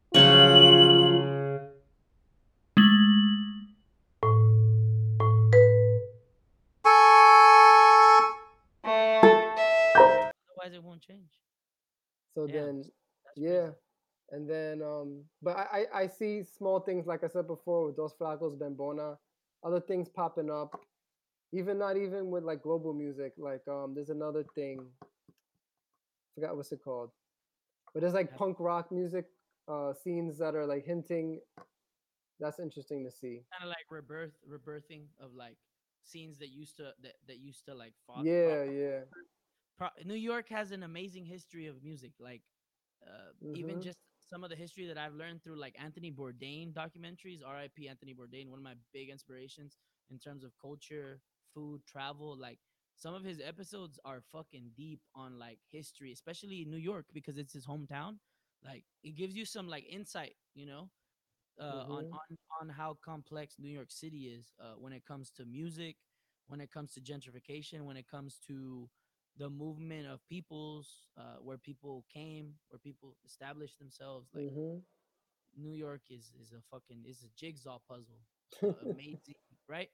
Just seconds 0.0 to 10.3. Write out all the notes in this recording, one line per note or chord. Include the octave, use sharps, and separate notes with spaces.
C#3 F3 F#3 F4 C#6 F#7
G#3 A3 F#7
A2
A2
B4
A4 G#5 C#6
A3
A4
E5
C5 A#5 G6